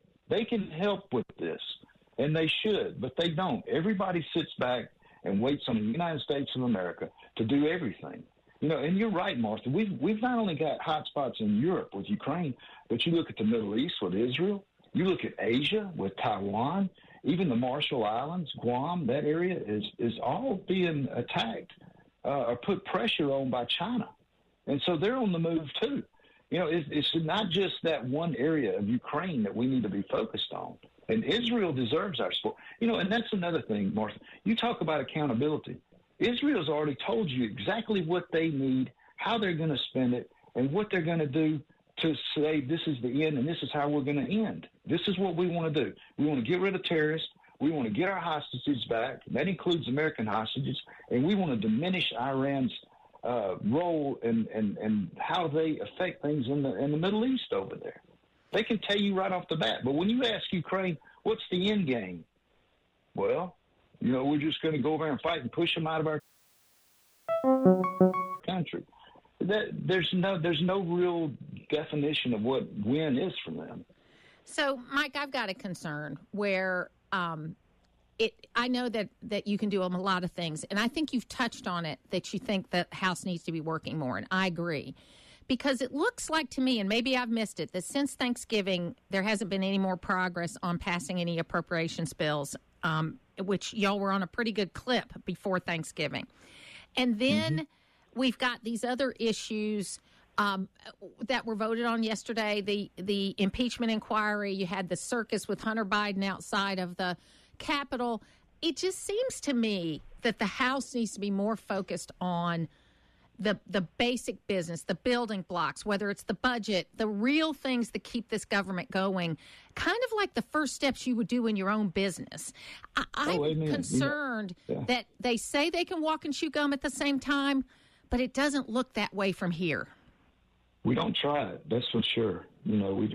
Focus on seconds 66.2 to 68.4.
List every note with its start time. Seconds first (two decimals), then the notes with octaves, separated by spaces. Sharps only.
67.29 E5
67.44 C4
67.65 F#3
67.84 C#6
68.01 F#3
68.14 C#6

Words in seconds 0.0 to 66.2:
They can help with this, and they should, but they don't. Everybody sits back and waits on the United States of America to do everything. You know, and you're right, Martha. We've we've not only got hot spots in Europe with Ukraine, but you look at the Middle East with Israel. You look at Asia with Taiwan, even the Marshall Islands, Guam, that area is is all being attacked uh, or put pressure on by China, and so they're on the move too. You know, it's, it's not just that one area of Ukraine that we need to be focused on. And Israel deserves our support. You know, and that's another thing, Martha. You talk about accountability. Israel's already told you exactly what they need, how they're going to spend it, and what they're going to do to say this is the end and this is how we're going to end. This is what we want to do. We want to get rid of terrorists. We want to get our hostages back. That includes American hostages, and we want to diminish Iran's uh, role and, and, and how they affect things in the in the Middle East over there. They can tell you right off the bat. But when you ask Ukraine, what's the end game? Well, you know, we're just going to go over and fight and push them out of our